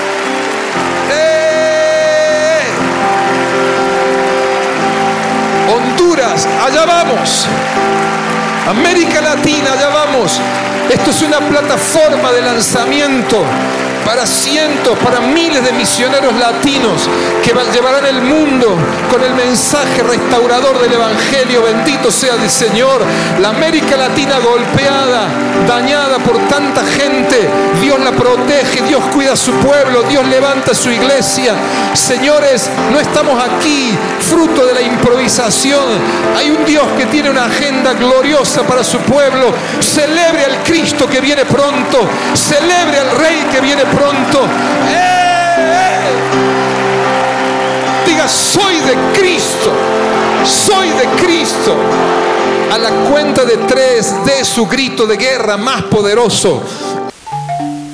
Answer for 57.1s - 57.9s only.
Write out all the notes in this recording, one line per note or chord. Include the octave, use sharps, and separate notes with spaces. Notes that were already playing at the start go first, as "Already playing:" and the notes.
A5
D3 G#5
F5
D4 F#5